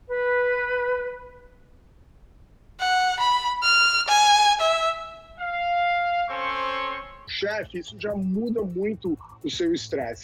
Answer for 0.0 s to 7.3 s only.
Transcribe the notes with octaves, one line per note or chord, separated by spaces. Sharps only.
B4
F#5
B5
F6
G#5
E5
F5
C4 C#4 A4 C5 C6 C#6